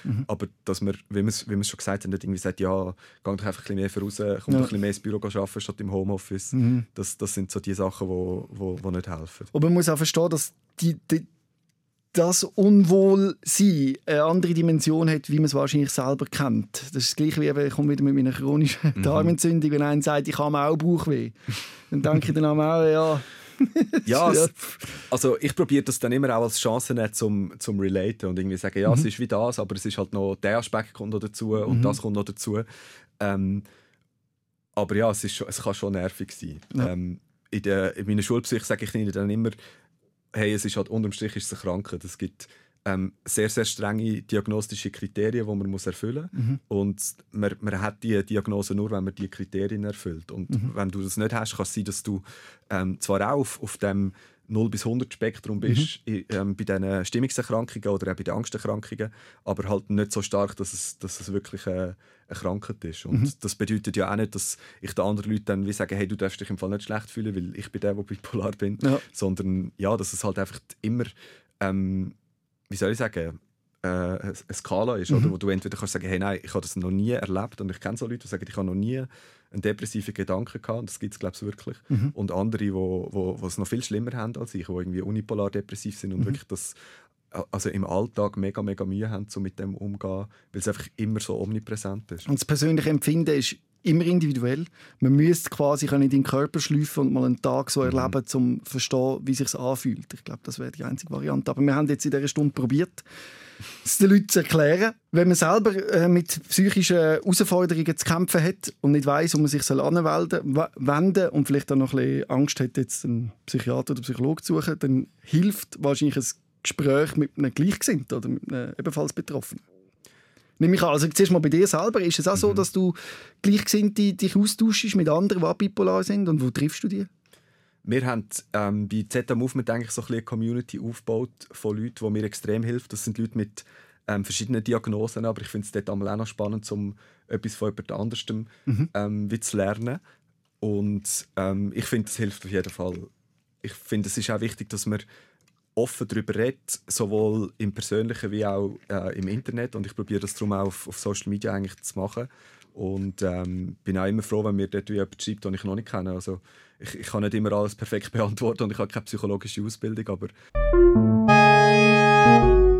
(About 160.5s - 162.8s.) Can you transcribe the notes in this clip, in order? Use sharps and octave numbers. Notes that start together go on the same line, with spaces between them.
E1 D5
F4
A2 A3
C#3 G#4 D#5 G#5
B2 A#3
G1 F#4